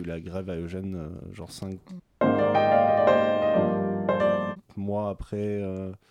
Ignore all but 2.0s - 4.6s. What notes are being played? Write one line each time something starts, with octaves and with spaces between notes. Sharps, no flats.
G#2 D#3 A#3 C5
D5
D#5 G5
D5 F5
D#5
D5
C5 D#5
D#5
G2 F3 A#3 D5
C5
D5